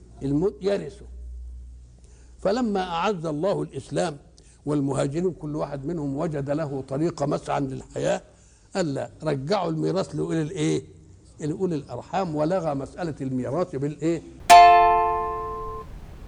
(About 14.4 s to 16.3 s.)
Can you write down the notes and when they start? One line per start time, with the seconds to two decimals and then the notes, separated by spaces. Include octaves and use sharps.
14.50 F4 A4 A5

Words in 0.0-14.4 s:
الموت يرثه فلما أعز الله الإسلام والمهاجرين كل واحد منهم وجد له طريقه مسعى للحياة قال لا رجعوا الميراث لأولي الإيه؟ لأولي الأرحام ولغى مسألة الميراث بالإيه؟